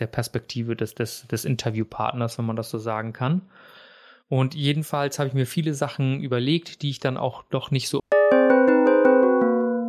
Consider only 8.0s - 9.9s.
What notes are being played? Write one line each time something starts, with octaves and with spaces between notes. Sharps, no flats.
G#4 D5
C4 C5
C4 B4
D#4 B4
G#4 C5
C4 B4
F#4
A#3
A#3